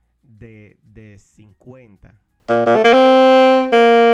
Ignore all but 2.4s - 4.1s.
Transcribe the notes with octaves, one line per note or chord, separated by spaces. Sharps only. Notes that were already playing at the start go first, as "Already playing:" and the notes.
A#2
A#2
A3
A#3
C4
A#3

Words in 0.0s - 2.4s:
de, de 50,